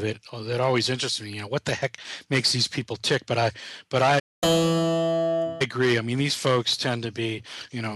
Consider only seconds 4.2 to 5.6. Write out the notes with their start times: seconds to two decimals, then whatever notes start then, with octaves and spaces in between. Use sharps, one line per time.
4.43 E3